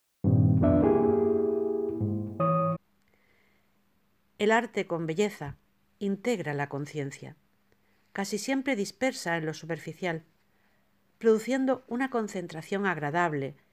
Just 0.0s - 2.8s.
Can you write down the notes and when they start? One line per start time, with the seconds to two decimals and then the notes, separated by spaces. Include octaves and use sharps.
0.24 G2 A#2 D#3 C4
0.60 C2 F2 B3 D4 E5
0.82 A#3 E4 G4 G#4
2.01 G#2
2.40 E3 C#5 D#6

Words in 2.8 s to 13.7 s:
El arte con belleza integra la conciencia, casi siempre dispersa en lo superficial, produciendo una concentración agradable,